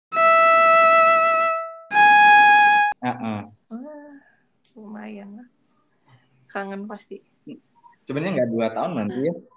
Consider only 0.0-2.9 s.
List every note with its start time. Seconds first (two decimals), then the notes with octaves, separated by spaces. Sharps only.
0.16 E5
1.93 G#5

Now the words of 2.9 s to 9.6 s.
Ah, ah. Wah, lumayan lah. Kangen pasti. Sebenarnya nggak dua tahun nanti ya,